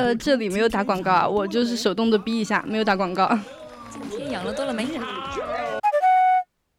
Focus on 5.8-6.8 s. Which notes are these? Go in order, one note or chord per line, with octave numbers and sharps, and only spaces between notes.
G#5
D5
F#5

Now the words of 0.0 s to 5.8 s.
呃，这里没有打广告啊，我就是手动的逼一下，没有打广告。今天养乐多了没？欢